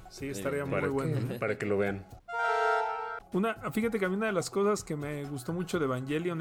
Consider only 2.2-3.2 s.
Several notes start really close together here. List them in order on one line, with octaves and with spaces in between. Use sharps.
F5 A#4 G5 E5 A4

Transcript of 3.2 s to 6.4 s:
Una, fíjate que a mí una de las cosas que me gustó mucho de Evangelion